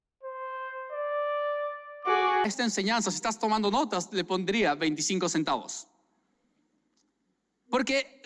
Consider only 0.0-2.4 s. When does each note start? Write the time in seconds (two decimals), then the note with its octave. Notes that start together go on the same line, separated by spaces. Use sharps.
0.23 C5
0.92 D5
2.05 F#4 G#4 D6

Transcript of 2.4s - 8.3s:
esta enseñanza, si estás tomando notas, le pondría 25 centavos. Porque